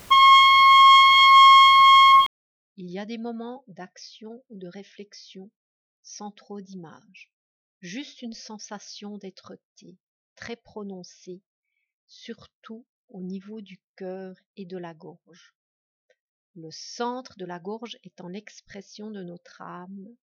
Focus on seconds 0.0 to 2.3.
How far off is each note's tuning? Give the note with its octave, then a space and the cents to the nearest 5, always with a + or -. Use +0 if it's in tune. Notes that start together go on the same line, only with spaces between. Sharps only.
C#6 -40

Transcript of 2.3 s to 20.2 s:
Il y a des moments d'action ou de réflexion sans trop d'images, juste une sensation d'être-té très prononcée, surtout au niveau du cœur et de la gorge. Le centre de la gorge étant l'expression de notre âme